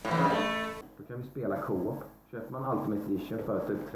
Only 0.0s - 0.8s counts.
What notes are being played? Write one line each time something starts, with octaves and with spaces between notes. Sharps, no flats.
A2
E3
C#3
G2
A3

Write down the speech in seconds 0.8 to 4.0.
Då kan vi spela co-op. Köper man Ultimate Edition för typ